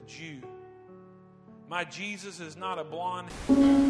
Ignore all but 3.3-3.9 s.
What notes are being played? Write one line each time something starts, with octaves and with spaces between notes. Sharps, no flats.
C#4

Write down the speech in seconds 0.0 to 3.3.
Jew. My Jesus is not a blonde